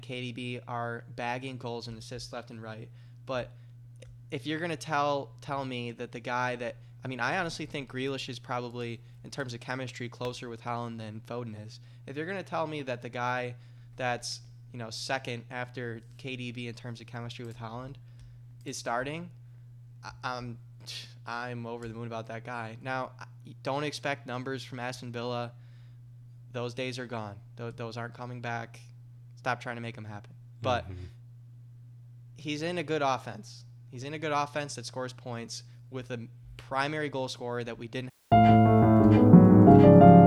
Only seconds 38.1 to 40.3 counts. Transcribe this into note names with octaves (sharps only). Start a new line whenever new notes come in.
A2 F5
A2
A3
A2
G#2
B3
F#3
G#2
C#3 F5
F3 D5
F3 F5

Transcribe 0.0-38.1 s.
KDB are bagging goals and assists left and right. But if you're gonna tell tell me that the guy that I mean, I honestly think Grealish is probably in terms of chemistry closer with Haaland than Foden is. If you're gonna tell me that the guy that's you know second after KDB in terms of chemistry with Haaland is starting, I'm I'm over the moon about that guy. Now, don't expect numbers from Aston Villa. Those days are gone. Tho- Those aren't coming back. Stop trying to make them happen. But Mhm. he's in a good offense. He's in a good offense that scores points with a primary goal scorer that we didn't